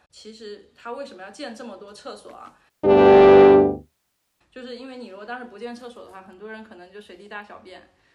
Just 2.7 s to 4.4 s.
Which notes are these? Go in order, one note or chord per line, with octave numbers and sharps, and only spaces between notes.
D2 G2 B3 D4 G4